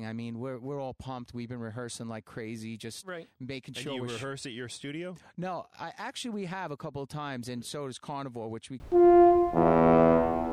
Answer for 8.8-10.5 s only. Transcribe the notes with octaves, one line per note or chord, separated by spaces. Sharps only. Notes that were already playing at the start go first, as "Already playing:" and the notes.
F4
E2